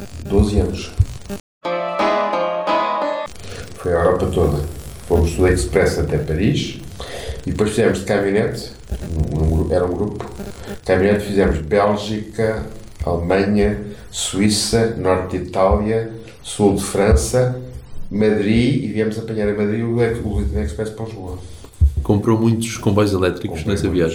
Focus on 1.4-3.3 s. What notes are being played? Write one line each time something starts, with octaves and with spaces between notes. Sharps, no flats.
F3 D5 E5
G#3 B3 E4 G#4
F3 C#5 D#5
G#3 B3 E4 G#4
D4